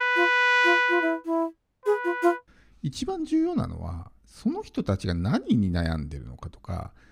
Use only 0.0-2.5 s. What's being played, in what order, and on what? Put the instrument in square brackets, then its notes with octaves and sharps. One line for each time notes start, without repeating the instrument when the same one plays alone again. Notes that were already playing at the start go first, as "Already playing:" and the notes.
Already playing: [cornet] B4
[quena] F4
F4
F4
E4
E4
[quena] G#4 [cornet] B4
[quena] F4
F4